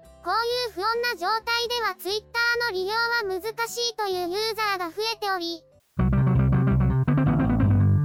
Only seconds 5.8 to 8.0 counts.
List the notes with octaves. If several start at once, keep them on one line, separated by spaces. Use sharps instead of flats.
C2 F#3
C3 G3
F#3
C2 G3
C3 F#3
C2 G3
F#3
C3
D3 B3
C4
A1 B3
C4
A1
B3
G2 C4
B3
D3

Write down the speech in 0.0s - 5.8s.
こういう不穏な状態では Twitter の利用は難しいというユーザーが増えており、